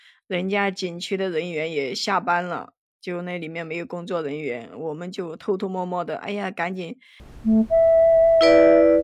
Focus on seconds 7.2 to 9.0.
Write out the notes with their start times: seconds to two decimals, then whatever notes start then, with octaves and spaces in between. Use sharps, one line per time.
7.44 A3
7.70 E5
8.41 E4 B4 D5